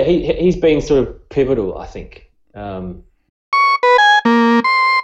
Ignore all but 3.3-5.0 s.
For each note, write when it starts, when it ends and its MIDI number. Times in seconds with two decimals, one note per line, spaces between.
3.53 3.76 85
3.83 3.97 71
3.98 4.19 80
4.25 4.60 58
4.64 4.99 84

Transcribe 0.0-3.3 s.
he he's been sort of pivotal, I think, um,